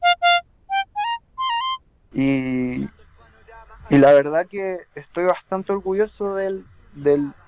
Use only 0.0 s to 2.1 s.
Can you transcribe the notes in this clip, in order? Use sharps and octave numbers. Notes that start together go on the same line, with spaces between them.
F5
F5
G5
G#5
A#5
C6
A#5
C6